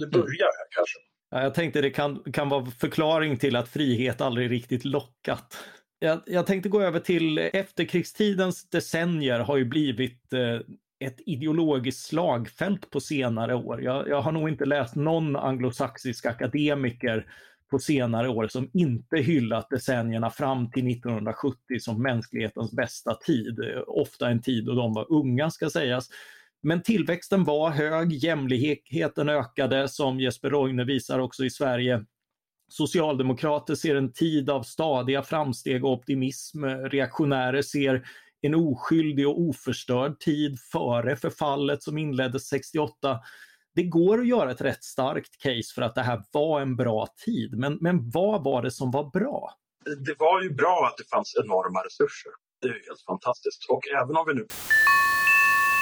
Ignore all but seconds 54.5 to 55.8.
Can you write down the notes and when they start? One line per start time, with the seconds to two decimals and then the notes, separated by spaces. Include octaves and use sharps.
54.70 A6
54.87 C#6
55.27 E7